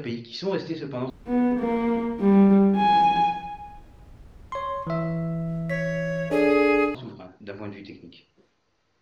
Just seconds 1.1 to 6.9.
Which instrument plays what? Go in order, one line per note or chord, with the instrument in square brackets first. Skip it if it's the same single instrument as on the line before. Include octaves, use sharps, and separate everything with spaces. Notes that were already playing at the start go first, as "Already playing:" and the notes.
[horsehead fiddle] B3
A#3
G3
G#5
[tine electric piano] C#5 C6
E3 E5
[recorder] C#5 [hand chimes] B6
[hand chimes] D4 A4 D5 [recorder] G#4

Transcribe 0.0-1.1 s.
pays qui sont restés cependant